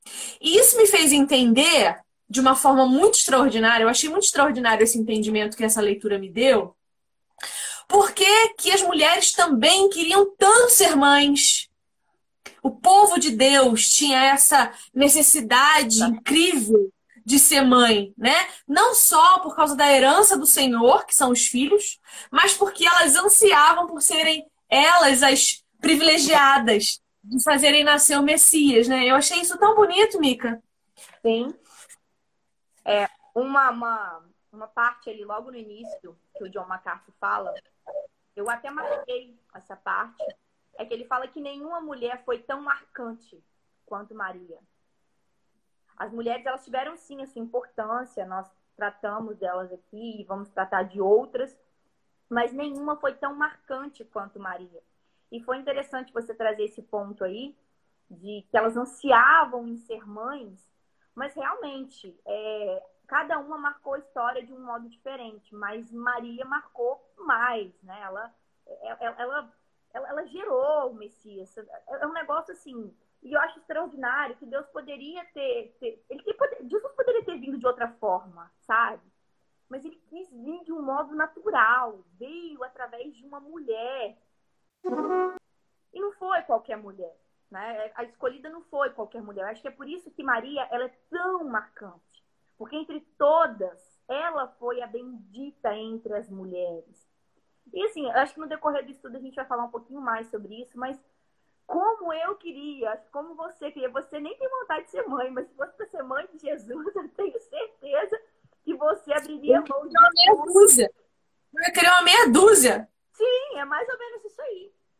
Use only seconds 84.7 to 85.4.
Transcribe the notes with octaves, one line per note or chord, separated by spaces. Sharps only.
F#4
B3
D#4
G#4
F#4